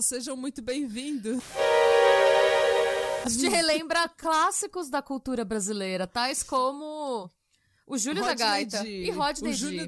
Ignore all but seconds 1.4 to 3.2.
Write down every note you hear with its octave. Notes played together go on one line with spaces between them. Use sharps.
G4 A#4 B4 C#5 D#5 G5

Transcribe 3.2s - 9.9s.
A gente relembra clássicos da cultura brasileira, tais como o Júlio da Rodney Gaita D. e Rodney O Júlio D.